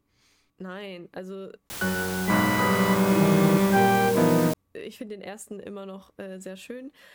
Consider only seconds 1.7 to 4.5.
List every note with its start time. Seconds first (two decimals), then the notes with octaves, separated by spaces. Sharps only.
1.81 F#2 F#6
2.28 B1 G#2 G#3 B5
2.58 G3 B4 D#6
3.13 D#3 E3
3.73 A#2 A#3 C4 G4 G5
4.16 E3 F3 B3 D#4 E4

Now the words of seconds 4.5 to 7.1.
ich finde den ersten immer noch äh, sehr schön.